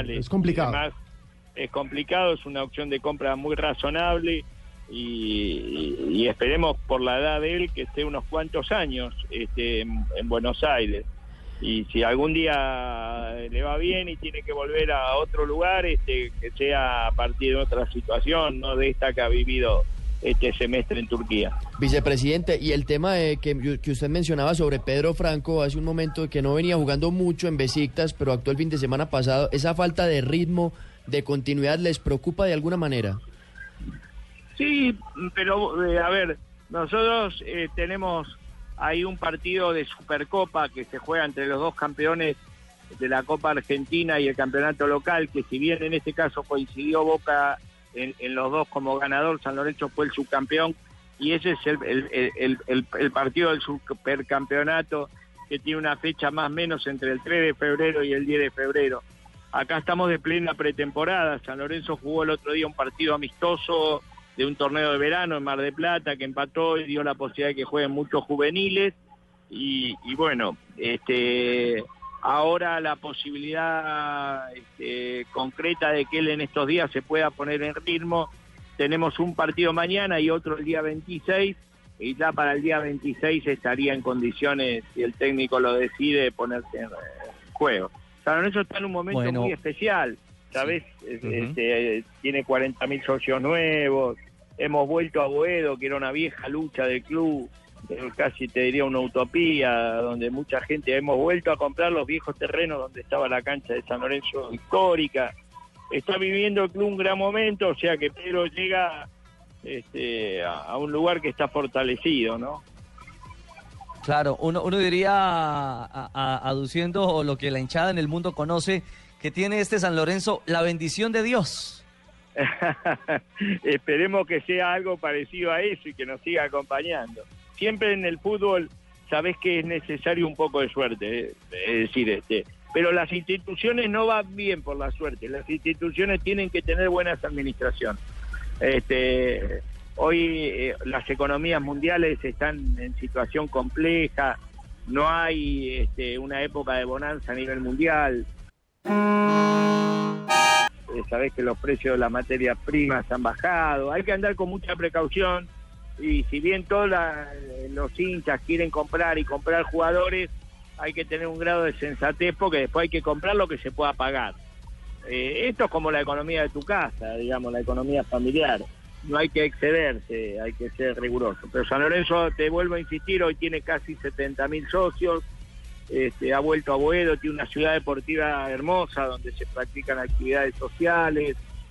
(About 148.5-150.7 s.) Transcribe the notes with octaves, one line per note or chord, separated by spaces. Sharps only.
G#3
D#3
D#5 G5 G#5 A#5